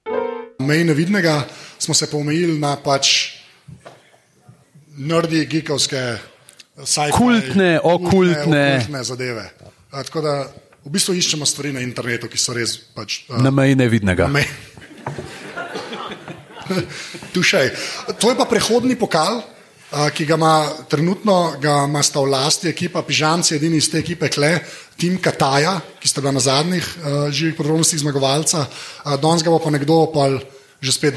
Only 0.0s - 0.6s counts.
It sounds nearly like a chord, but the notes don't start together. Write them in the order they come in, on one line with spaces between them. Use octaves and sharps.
A4 B3 C5 A#4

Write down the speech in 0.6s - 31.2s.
meji nevidnega, smo se pa omejili na pač nerdi, geekovske. sci-fi, Kultne, okultne. okultne zadeve. A, tako da v bistvu iščemo stvari na internetu, ki so res pač, a, Na meji nevidnega. me. Tušej. To je pa prehodni pokal, a, ki ga ima trenutno, ga ima sta v lasti ekipa Pižamci, edini iz te ekipe Kle, Tim Kataja, ki sta bila na zadnjih a, živih podrobnostih zmagovalca. Danes ga bo pa nekdo pa že spet